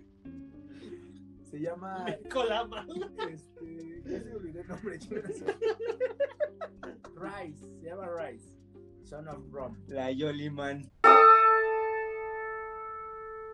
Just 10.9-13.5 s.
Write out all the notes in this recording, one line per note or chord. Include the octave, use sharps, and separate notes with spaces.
A4 A5 D#6